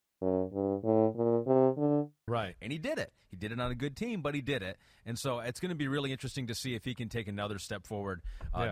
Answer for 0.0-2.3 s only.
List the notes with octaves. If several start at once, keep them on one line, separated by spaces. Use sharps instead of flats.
F#2
G2
A2
A#2
C3
D3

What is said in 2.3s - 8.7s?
Right. And he did it. He did it on a good team, but he did it. And so it's going to be really interesting to see if he can take another step forward uh, Yeah.